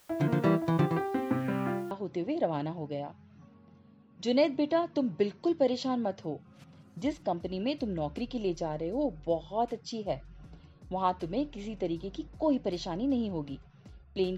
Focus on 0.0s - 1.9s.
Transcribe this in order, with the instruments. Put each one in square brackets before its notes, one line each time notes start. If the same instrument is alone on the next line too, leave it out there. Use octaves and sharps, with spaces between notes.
[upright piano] E4
[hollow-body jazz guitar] D3 F3
[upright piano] A#3
[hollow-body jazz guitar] D3 F3
[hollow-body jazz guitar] E3 G3 [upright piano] E4
[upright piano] E4
[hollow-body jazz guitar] E3
[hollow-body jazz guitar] D3 F3 [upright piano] G4
[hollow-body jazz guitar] E3
[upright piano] G4
C4
C3
G3
F4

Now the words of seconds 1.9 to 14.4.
होते हुए रवाना हो गया। जुनेद बेटा, तुम बिल्कुल परेशान मत हो। जिस कंपनी में तुम नौकरी के लिए जा रहे हो बहुत अच्छी है। वहाँ तुम्हें किसी तरीके की कोई परेशानी नहीं होगी। प्लेन